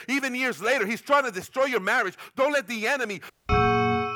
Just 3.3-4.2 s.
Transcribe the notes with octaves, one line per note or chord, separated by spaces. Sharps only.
F#2 A#2 G#4 F#5 C#6 E6 G6 D#7